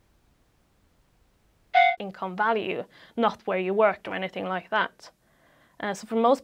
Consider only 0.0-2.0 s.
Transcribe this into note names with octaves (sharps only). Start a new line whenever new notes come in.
F5 F#5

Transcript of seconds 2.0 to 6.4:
income value, not where you worked or anything like that. Uh, so for most